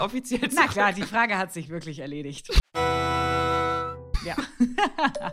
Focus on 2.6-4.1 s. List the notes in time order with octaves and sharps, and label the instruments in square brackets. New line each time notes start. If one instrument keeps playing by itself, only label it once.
[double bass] E2 C3 [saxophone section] E3 F#5 [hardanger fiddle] B4 [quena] E6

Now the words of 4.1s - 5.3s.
Ja.